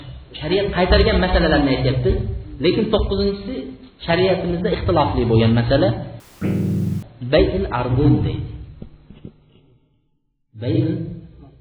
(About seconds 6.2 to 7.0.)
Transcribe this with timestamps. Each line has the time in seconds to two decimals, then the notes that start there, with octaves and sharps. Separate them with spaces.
6.41 G2 B2 D#3 F3 G3